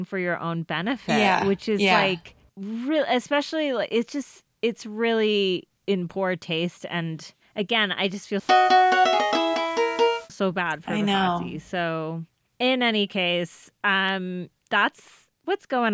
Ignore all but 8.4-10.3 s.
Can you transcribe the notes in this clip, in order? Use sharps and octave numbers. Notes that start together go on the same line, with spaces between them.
F#4 D#5
F#4
C#5 F#5
E5
G#4
D#5
E4 E5
E4
A#4
A#4